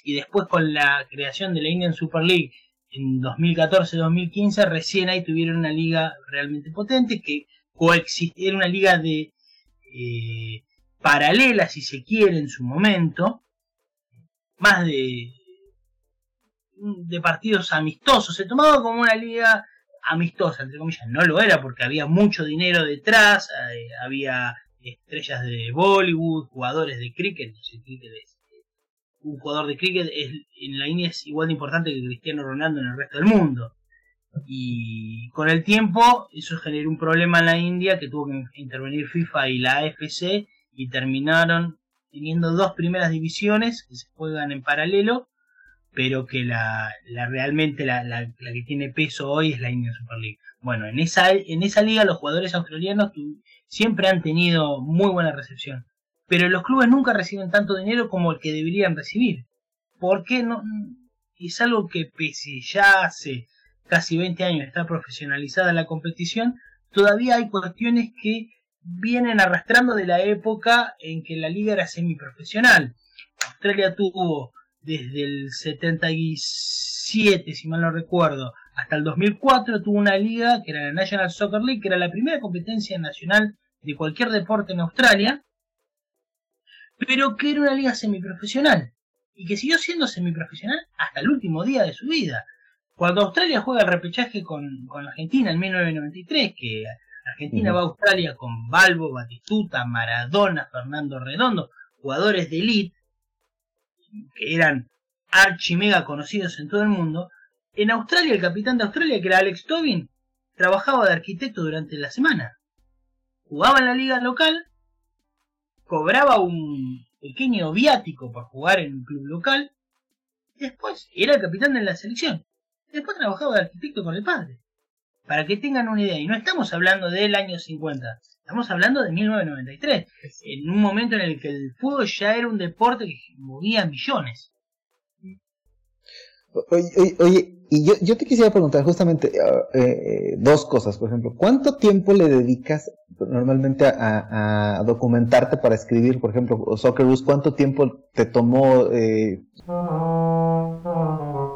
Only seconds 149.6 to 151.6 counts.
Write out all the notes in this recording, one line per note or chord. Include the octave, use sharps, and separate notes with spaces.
F3
F3
D#3
E3
F3
E3
D#3
D3
C#3